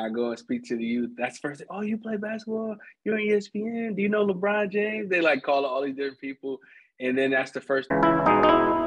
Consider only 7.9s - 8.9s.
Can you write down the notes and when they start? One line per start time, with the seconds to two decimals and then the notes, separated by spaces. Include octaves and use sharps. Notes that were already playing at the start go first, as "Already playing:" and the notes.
Already playing: C#2 C#3 E3
8.03 E4
8.26 B2 G#3 B3 D#4
8.43 D#4
8.49 E4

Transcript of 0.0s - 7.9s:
I go and speak to the youth. That's first thing, oh, you play basketball, you're on ESPN, do you know LeBron James? They like call all these different people. And then that's the first